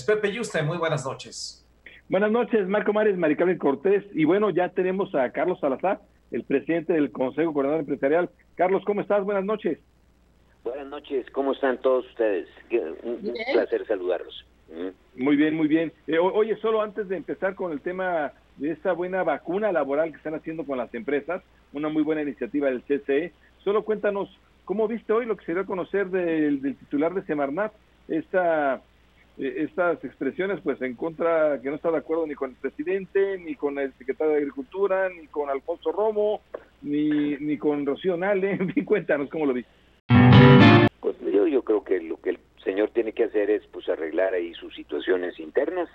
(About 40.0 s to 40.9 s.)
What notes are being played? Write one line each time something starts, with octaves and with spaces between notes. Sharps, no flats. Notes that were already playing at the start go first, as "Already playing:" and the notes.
G2 B2
C#3 G3 B3
A2 D4 F4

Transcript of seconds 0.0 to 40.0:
Pepe Yuste, muy buenas noches. Buenas noches, Marco Mares, Maricarmen Cortés. Y bueno, ya tenemos a Carlos Salazar, el presidente del Consejo Coordinador Empresarial. Carlos, ¿cómo estás? Buenas noches. Buenas noches, ¿cómo están todos ustedes? Un, placer saludarlos. Muy bien, muy bien. Eh, oye, solo antes de empezar con el tema de esta buena vacuna laboral que están haciendo con las empresas, una muy buena iniciativa del CCE, solo cuéntanos, ¿cómo viste hoy lo que se dio a conocer del, titular de Semarnat? Esta, eh, estas expresiones, pues en contra, que no está de acuerdo ni con el presidente, ni con el secretario de Agricultura, ni con Alfonso Romo, ni, ni con Rocío Nale, en fin, cuéntanos cómo lo viste.